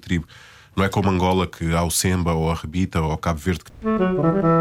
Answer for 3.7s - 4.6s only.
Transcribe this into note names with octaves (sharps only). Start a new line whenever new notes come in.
A3
F#3
D3
E3
G3
E3